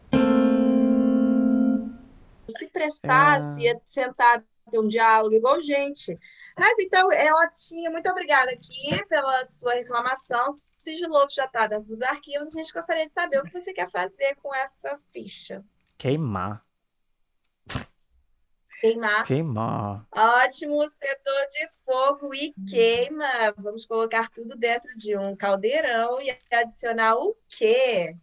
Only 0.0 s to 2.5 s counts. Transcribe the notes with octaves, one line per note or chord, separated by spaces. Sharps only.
A3 A#3 C4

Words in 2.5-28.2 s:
Se prestasse, É. ia sentar, ter um diálogo igual gente. Mas então, é Otinha, muito obrigada aqui pela sua reclamação. Sigiloso já está dentro dos arquivos. A gente gostaria de saber o que você quer fazer com essa ficha. Queimar. Queimar. Queimar. Ótimo, setor de fogo e queima. Vamos colocar tudo dentro de um caldeirão e adicionar o quê?